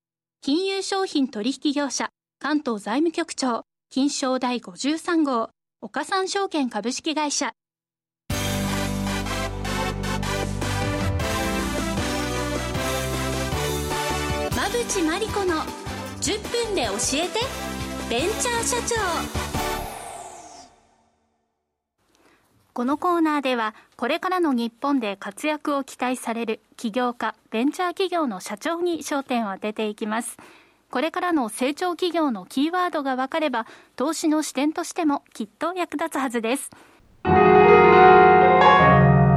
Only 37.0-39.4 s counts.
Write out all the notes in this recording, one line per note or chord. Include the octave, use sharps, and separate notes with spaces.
F2 D#3 G#3 F#4
G#4
F#4
G#4
A#4
G#4
F#4
F4
F#4
G#4
C5
C#5
D#2 C#3 F#3 D#5